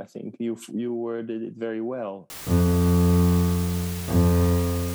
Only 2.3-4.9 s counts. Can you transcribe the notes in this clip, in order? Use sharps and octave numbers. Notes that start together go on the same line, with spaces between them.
F2
F2